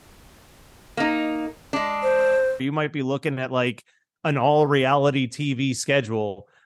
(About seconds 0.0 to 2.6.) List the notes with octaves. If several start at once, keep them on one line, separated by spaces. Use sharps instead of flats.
A#3 D#4
G#3 D4
C5